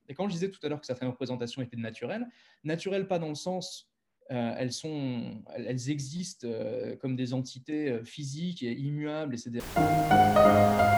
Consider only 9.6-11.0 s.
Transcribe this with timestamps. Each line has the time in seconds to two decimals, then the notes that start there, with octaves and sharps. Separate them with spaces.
9.76 D#3 F5
10.11 G#2 F#5
10.36 D#5
10.45 G#2 F5
10.79 F5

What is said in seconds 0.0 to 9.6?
Et quand je disais tout à l'heure que certaines représentations étaient naturelles, naturelles pas dans le sens euh, elles, sont, elles existent euh, comme des entités euh, physiques et immuables, et c'est des